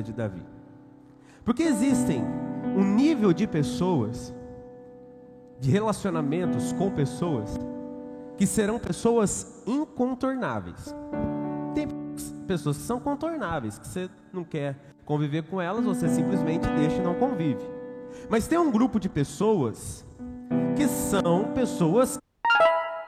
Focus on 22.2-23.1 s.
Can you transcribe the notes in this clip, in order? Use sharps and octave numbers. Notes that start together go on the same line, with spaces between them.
A#5
F6
G#5
E5
B5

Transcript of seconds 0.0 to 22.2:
de Davi. Porque existem um nível de pessoas, de relacionamentos com pessoas, que serão pessoas incontornáveis. Pessoas que são contornáveis, que você não quer conviver com elas, você simplesmente deixa e não convive. Mas tem um grupo de pessoas que são pessoas